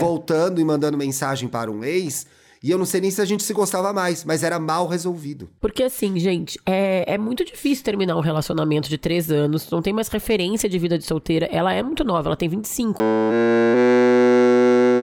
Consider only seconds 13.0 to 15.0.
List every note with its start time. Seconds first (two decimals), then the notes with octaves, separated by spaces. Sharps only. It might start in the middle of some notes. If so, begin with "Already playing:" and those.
Already playing: A2
13.30 A#2
13.74 B2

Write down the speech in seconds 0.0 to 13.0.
voltando e mandando mensagem para um ex, e eu não sei nem se a gente se gostava mais, mas era mal resolvido. Porque assim, gente, é, é muito difícil terminar um relacionamento de três anos, não tem mais referência de vida de solteira. Ela é muito nova, ela tem 25.